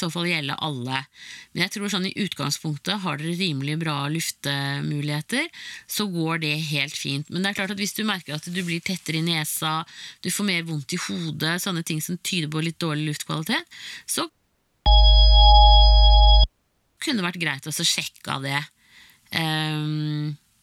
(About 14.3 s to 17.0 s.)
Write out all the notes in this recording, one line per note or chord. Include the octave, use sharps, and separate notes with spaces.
G#1 G#5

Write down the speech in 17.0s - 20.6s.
kunne det vært greit å sjekke av det. Um,